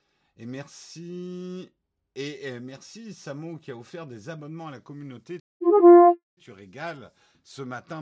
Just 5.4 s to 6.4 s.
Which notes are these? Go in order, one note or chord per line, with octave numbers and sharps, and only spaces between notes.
F4
G#4
F4